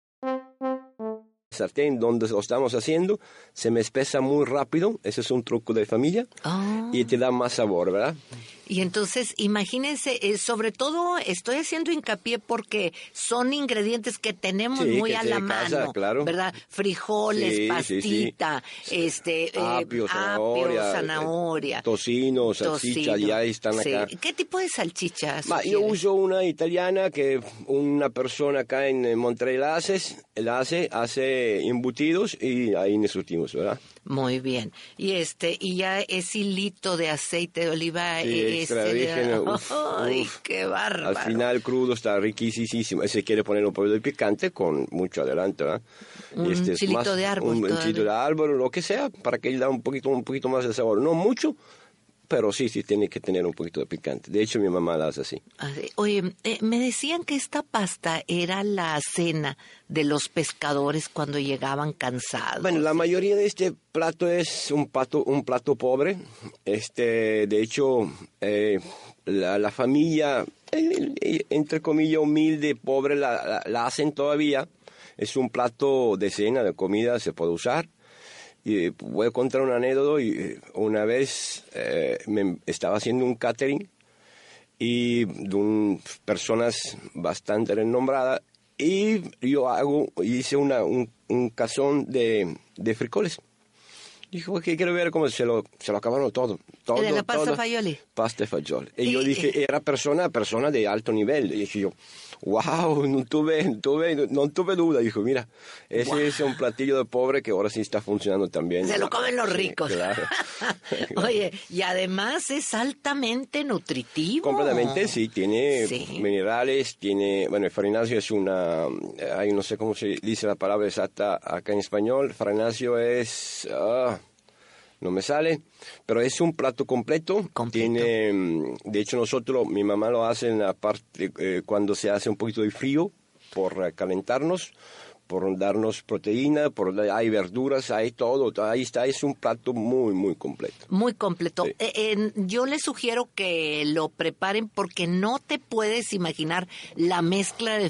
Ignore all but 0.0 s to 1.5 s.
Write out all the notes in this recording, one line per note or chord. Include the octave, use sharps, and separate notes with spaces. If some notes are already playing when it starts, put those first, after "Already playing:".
C4
C4
A3